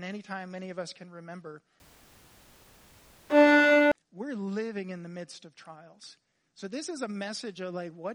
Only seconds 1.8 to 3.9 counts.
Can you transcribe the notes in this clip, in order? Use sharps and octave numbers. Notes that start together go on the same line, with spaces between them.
D4